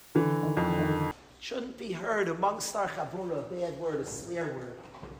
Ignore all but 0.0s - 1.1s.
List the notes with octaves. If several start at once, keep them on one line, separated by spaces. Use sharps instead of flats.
D3 E3
D#3
F2
D3
D#3
D3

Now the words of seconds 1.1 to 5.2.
Shouldn't be heard amongst our chabura, a bad word, a swear word.